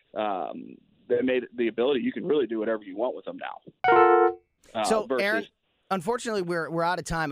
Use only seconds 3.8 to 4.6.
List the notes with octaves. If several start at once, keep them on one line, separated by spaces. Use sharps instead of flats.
F4 A4 A#4 F#5